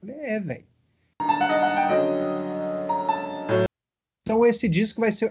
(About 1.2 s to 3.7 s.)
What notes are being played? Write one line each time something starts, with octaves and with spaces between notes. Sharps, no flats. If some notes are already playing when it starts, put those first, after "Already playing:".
Already playing: G2 D#3 A#5
A5
F#5
D#5
F#5
G5
F#2 D3 F#3 D#5
A#5
A5
A2 F#3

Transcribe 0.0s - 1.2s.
Eu falei, é, velho.